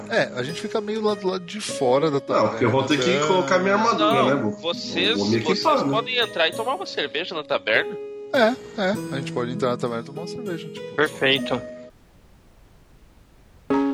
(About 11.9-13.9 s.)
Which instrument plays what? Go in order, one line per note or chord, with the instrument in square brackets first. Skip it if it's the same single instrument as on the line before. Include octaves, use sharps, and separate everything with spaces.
[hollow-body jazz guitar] C#4 [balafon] G#4 A#5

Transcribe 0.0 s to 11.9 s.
É, a gente fica meio lá do lado de fora da Não, taverna. porque eu vou ter que né? colocar minha armadura, né? Não, vocês, vou me vocês equipar, né? podem entrar e tomar uma cerveja na taberna. É, é, a gente pode entrar na taverna e tomar uma cerveja, tipo, Perfeito.